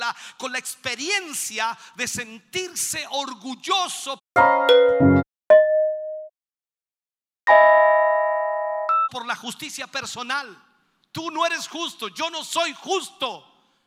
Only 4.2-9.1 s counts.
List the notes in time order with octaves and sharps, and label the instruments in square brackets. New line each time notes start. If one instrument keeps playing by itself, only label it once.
[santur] C#4 D#5 F5 [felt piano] C5 A#5 B5
[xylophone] B4
[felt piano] F#2 C#3
[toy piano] D#5
[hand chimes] D#5 E5 G#5 B5 A#6
E6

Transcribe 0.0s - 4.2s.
la, con la experiencia de sentirse orgulloso